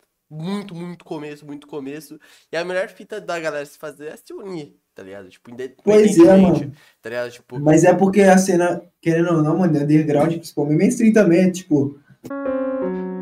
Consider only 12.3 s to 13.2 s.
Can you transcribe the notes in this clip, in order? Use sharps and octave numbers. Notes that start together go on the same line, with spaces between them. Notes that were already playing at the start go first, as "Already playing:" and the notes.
Already playing: C#4
C4
F#3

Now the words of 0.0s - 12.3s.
muito, muito começo, muito começo. E a melhor fita da galera se fazer é se unir, tá ligado? Tipo, Pois é, mano. Tá ligado? Tipo... Mas é porque a cena, querendo ou não, mano, underground, principalmente mainstream também, tipo,